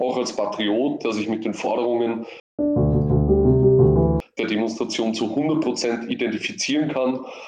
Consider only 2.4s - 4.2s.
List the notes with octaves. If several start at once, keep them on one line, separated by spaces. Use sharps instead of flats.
D4
D2
D2
D2
G3
C3
G3
D2
E3